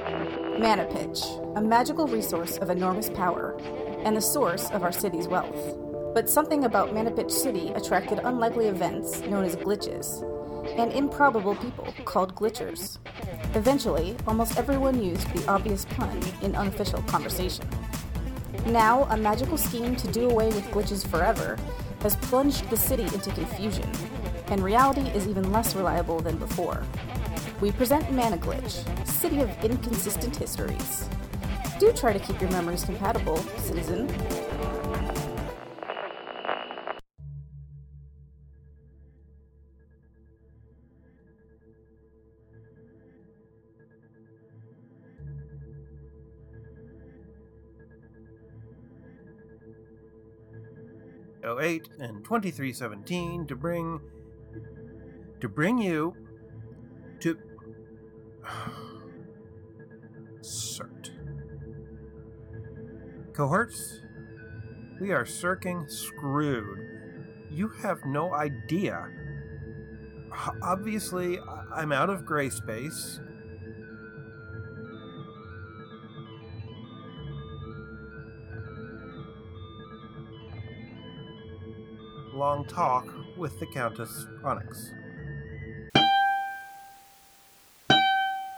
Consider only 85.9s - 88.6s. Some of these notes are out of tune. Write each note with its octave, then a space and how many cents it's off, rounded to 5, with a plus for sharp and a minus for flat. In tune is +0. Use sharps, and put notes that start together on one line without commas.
G5 +10
G5 -25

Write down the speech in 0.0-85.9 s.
Mana Pitch, a magical resource of enormous power, and the source of our city's wealth. But something about Mana Pitch City attracted unlikely events known as glitches, and improbable people called glitchers. Eventually, almost everyone used the obvious pun in unofficial conversation. Now, a magical scheme to do away with glitches forever has plunged the city into confusion, and reality is even less reliable than before. We present Mana Glitch, City of Inconsistent Histories. Do try to keep your memories compatible, citizen. Oh eight and 2317 to bring to bring you to cert. Cohorts we are circing screwed. You have no idea. Obviously i'm out of gray space long talk with the Countess Onyx.